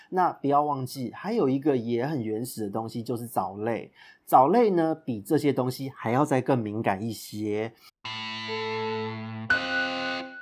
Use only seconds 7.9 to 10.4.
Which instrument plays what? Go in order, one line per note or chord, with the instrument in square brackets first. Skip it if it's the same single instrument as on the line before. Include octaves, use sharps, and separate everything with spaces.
[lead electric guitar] A2
[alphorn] A4
[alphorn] C4 [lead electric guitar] F4 D#5 [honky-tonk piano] F#6